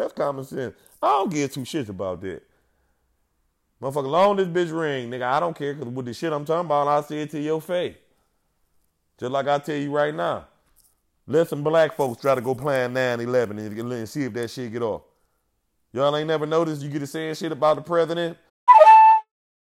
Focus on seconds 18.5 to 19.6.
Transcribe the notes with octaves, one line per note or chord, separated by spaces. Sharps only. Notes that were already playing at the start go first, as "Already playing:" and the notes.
B5
A5
D#5
A5